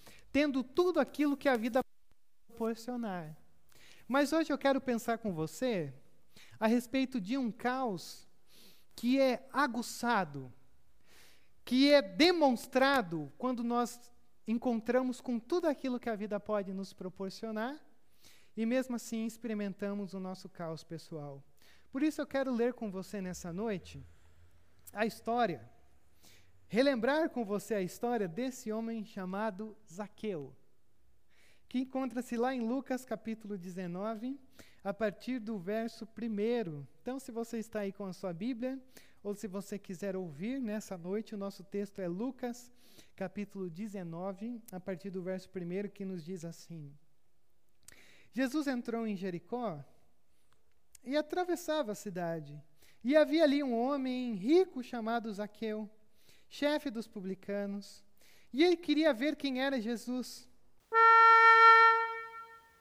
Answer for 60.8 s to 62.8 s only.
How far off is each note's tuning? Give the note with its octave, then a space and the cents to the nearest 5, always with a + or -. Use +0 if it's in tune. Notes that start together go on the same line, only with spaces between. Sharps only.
A#4 -45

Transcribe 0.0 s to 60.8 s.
tendo tudo aquilo que a vida proporcionar. Mas hoje eu quero pensar com você a respeito de um caos que é aguçado, que é demonstrado quando nós encontramos com tudo aquilo que a vida pode nos proporcionar e mesmo assim experimentamos o nosso caos pessoal. Por isso eu quero ler com você nessa noite a história, relembrar com você a história desse homem chamado Zaqueu, que encontra-se lá em Lucas capítulo 19, a partir do verso 1. Então, se você está aí com a sua Bíblia, ou se você quiser ouvir nessa noite, o nosso texto é Lucas capítulo 19, a partir do verso 1, que nos diz assim: Jesus entrou em Jericó e atravessava a cidade. E havia ali um homem rico chamado Zaqueu, chefe dos publicanos, e ele queria ver quem era Jesus.